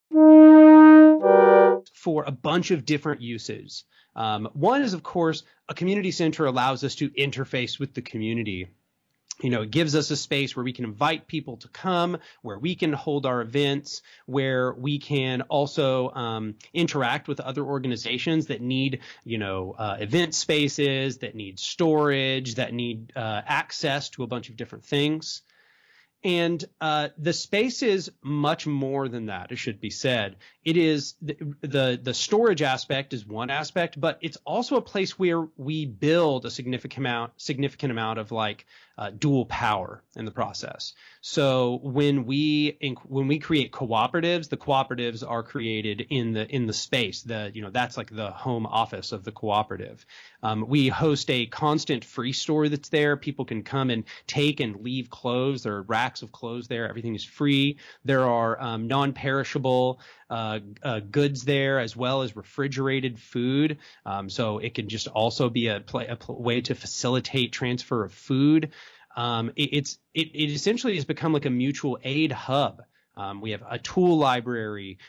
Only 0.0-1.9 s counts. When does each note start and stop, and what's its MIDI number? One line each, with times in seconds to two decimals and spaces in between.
0.14 1.14 63
1.22 1.73 55
1.22 1.73 66
1.22 1.73 70
1.22 1.73 71
1.22 1.73 74
1.22 1.73 79